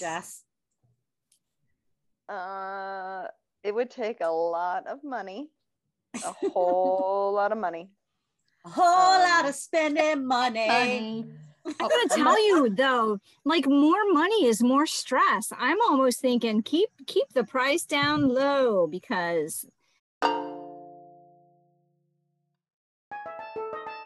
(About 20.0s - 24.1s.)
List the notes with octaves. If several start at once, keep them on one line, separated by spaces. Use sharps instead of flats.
D3 F3 A#5
G#5
E5
A5
A4
D#5
A5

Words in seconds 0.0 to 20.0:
you, Jess? Uh, it would take a lot of money, a whole lot of money, a whole um, lot of spending money. money. I'm gonna tell you though, like more money is more stress. I'm almost thinking keep keep the price down low because